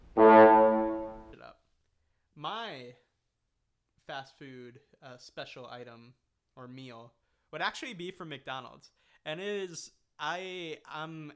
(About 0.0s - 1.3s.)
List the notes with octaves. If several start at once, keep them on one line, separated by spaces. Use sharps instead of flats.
A2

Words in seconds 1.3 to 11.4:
it up. My fast food uh, special item or meal would actually be from McDonald's, and it is. I I'm